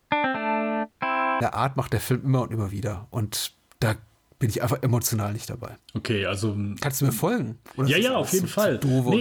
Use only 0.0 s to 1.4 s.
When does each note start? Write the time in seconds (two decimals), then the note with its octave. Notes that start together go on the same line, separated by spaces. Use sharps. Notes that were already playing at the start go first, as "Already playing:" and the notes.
0.12 D4
0.24 C4
0.34 A3 D4
1.02 C4 E4